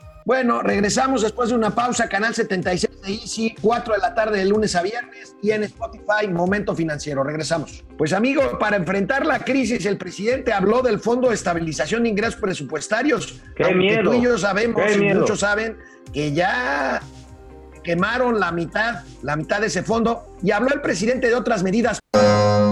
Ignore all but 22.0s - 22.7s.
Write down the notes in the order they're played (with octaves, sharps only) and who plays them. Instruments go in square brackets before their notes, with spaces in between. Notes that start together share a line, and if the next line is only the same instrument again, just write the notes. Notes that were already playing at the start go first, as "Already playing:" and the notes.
[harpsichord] G#2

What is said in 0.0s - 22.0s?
Bueno, regresamos después de una pausa, Canal 76 de Easy, 4 de la tarde de lunes a viernes y en Spotify, Momento Financiero. Regresamos. Pues amigo, para enfrentar la crisis, el presidente habló del Fondo de Estabilización de Ingresos Presupuestarios. Qué miedo. Tú y yo sabemos, y muchos saben, que ya quemaron la mitad, la mitad de ese fondo y habló el presidente de otras medidas